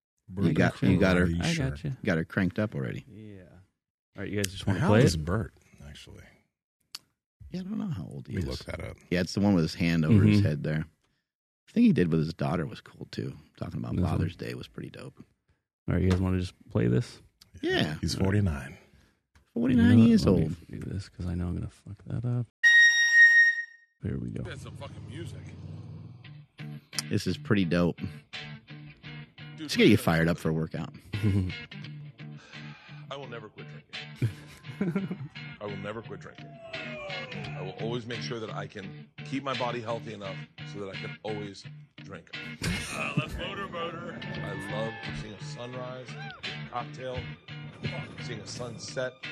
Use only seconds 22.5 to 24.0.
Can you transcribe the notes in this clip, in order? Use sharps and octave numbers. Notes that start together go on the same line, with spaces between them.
A#6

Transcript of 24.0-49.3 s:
Here we go. That's some fucking music. This is pretty dope. Dude, Just get you fired up for a workout. I will never quit drinking. I will never quit drinking. I will always make sure that I can keep my body healthy enough so that I can always drink. Uh, let's motor motor. I love seeing a sunrise with a cocktail, seeing a sunset